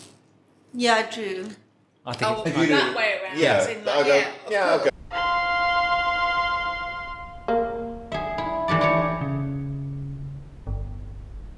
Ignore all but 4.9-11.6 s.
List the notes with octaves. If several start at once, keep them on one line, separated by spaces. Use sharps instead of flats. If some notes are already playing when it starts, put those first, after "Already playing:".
F5 C6
A#3
G#4 E5
E4
E3 A3 G4 D5
E4 G4 C#5
C#3
G1